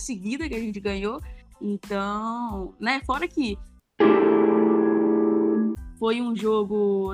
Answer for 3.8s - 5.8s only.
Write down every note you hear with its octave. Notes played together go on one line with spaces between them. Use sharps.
A3 D4 E4 F4 G4 G#4